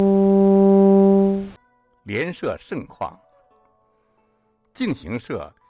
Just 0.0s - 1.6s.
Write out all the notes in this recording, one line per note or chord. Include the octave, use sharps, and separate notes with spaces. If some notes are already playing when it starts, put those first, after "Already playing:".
Already playing: G3